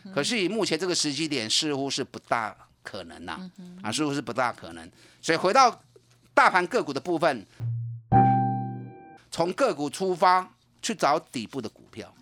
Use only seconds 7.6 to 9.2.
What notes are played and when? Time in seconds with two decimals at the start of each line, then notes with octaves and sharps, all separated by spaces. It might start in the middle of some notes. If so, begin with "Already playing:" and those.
Already playing: A#2
8.12 B2 G3 C4 G5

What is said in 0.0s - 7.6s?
可是以目前这个时机点，似乎是不大可能呐，啊，似乎是不大可能。所以回到。大盘个股的部分，